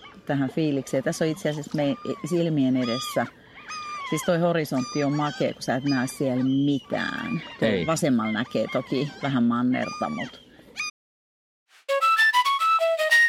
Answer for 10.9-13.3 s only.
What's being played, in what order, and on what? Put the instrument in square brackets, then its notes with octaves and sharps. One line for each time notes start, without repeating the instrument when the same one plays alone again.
[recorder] C#5
E6
A6
B5
C#6
E6
E5
D#5
A#6